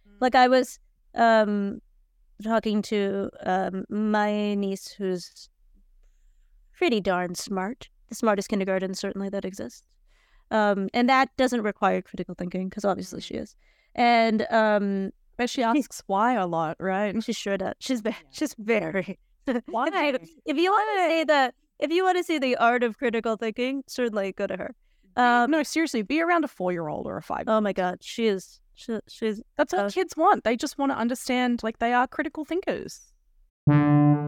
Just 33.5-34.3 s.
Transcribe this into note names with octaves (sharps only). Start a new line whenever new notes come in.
D3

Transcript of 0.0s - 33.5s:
Like I was um talking to um my niece who's pretty darn smart, the smartest kindergarten certainly that exists. Um, and that doesn't require critical thinking because obviously Mm. she is. And um, But she asks why a lot, right? she sure does. She's ve- she's very. Why? if you want to see the if you want to see the art of critical thinking, certainly go to her. Um, no, seriously, be around a four year old or a five. oh my god, she is. She, she's That's what uh, kids want. They just want to understand, like, they are critical thinkers.